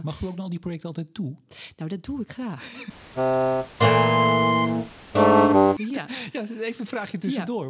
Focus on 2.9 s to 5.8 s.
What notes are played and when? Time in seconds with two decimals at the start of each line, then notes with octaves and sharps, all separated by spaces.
3.17 C3
3.81 A#2 E3 A3 C6
5.15 G#2 A3 D4
5.53 G2